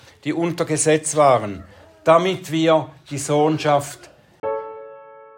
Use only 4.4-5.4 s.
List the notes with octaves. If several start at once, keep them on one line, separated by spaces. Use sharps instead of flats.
A4 C#5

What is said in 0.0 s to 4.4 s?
die unter Gesetz waren, damit wir die Sohnschaft